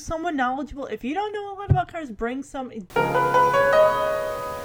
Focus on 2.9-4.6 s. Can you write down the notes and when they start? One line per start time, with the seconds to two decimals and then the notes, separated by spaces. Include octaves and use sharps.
2.96 C#3 F3 G#3 A#4
3.15 B4
3.34 B4
3.53 C#5
3.73 D#5